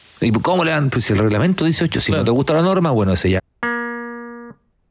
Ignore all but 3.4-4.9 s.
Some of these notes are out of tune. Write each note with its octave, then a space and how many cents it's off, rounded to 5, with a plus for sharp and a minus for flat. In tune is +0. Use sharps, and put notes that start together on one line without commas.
A#3 +30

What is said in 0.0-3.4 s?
¿Y cómo le dan? Pues si el reglamento dice 8, si no te gusta la norma, bueno, ese ya